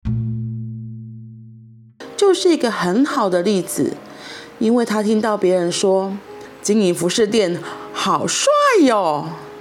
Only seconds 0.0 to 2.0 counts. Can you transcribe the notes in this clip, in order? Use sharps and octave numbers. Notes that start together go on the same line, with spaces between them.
A#2 A3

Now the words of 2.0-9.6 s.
就是一个很好的例子，因为他听到别人说。经营服饰店好帅哟，